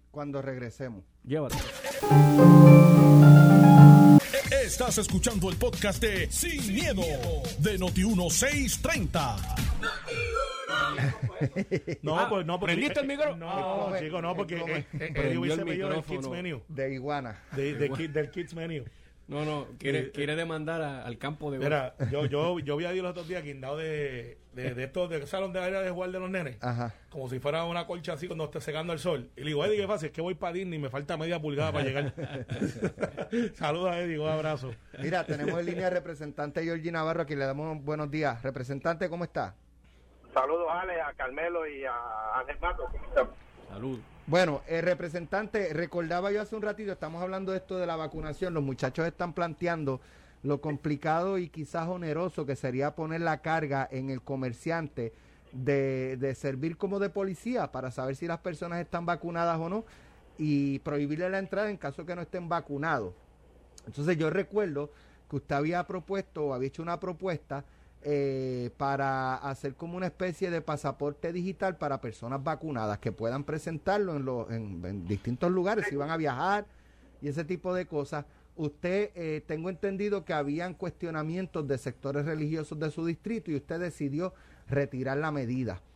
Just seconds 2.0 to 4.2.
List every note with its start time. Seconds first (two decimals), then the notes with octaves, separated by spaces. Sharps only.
2.03 G#4
2.10 D3 G4
2.38 F3 G#3 C5
2.65 D3 D5
2.95 F3 G#3
3.22 D3 F5
3.36 F5
3.50 G3
3.63 G#5
3.77 D3 F5